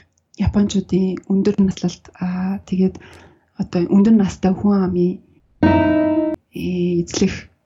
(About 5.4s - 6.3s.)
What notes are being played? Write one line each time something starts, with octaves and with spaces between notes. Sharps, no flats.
D#4 E4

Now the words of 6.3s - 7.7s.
эзлэх